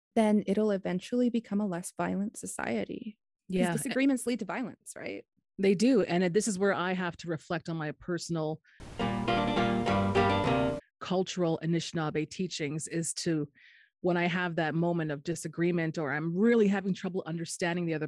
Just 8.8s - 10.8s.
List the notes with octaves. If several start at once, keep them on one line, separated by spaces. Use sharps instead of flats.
A#2 G3 A#3
A#2 G3 A#3 F4
D4
D4
A#2 G3 A#3 F4
G2 G3 A#3
G2 G3 A#3 G4
D4
D2 C3 A#3